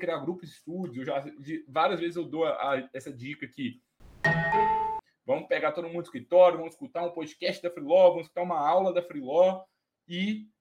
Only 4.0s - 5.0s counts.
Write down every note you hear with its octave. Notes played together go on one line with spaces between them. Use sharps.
E3 E5 G#5 A#6
G#3 G#4 A4 A5